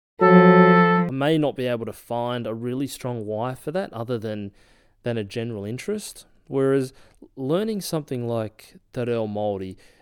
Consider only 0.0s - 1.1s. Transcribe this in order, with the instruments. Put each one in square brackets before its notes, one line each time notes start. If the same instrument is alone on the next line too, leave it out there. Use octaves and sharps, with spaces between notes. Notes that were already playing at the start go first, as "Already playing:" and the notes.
[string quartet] F3 [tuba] F#3 [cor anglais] A4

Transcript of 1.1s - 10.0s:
I may not be able to find a really strong why for that, other than than a general interest. Whereas learning something like Te Reo Māori,